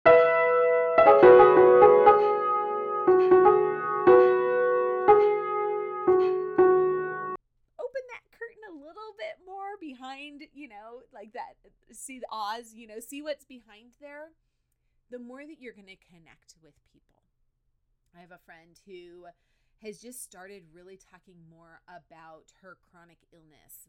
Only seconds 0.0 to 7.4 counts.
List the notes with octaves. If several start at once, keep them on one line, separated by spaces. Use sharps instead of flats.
B4 E5
E5
G#4 C#5
F#4 B4
G#4
F#4
G#4
G#4
F#4
F#4
G#4
F#4 B4
G#4
F#4
F#4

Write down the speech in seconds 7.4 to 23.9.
open that curtain a little bit more behind you know like that see the Oz you know see what's behind there the more that you're going to connect with people. I have a friend who has just started really talking more about her chronic illness